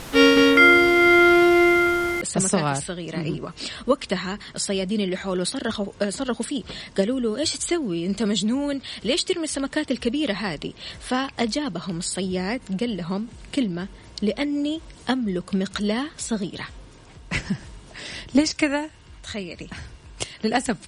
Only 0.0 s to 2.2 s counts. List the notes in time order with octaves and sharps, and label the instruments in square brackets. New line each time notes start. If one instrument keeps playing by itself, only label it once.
[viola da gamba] C#4 A#4
[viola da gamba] F4 [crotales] F6 C7